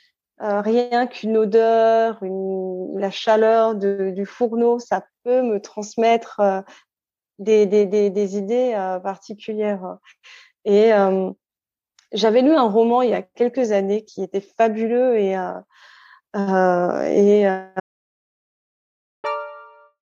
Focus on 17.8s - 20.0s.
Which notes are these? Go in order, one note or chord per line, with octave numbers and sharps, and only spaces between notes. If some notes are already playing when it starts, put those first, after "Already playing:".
A4 D5 A#5 D6 F6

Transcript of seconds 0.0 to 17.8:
euh, rien qu'une odeur, une, la chaleur de, du fourneau, ça peut me transmettre euh, des, des, des, des, idées euh, particulières. Et euh, j'avais lu un roman il y a quelques années qui était fabuleux et, et